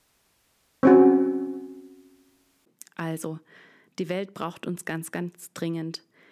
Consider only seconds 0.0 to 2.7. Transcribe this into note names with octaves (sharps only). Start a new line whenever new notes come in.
C4 C#4 F#4